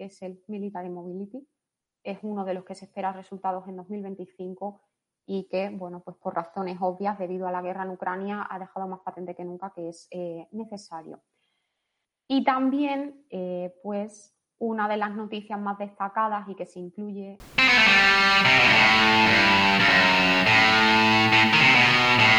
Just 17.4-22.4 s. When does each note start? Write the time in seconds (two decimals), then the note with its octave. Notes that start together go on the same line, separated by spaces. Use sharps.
17.59 C4
17.68 B3
17.77 A3
17.87 G3
18.45 C3
18.59 B2
18.67 G2
18.73 A2
19.25 F#2
19.31 G2
19.80 G2
19.89 F#2
20.47 A2
21.33 A2
21.53 D#3
21.61 C3
21.75 B2
22.19 A2